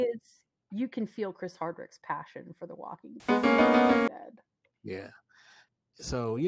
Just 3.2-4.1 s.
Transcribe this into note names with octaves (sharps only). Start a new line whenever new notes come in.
G#3 B3
A#3 C#4
B3 D#4
B3 D#4
A#3 C#4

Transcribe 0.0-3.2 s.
is you can feel chris hardwick's passion for the walking